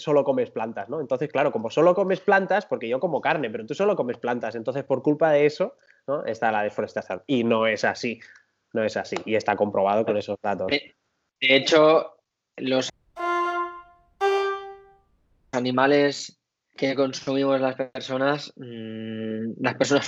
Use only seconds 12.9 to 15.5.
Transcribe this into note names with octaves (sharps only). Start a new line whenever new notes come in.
F4
G4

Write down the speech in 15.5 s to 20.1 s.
animales que consumimos las personas, mm, las personas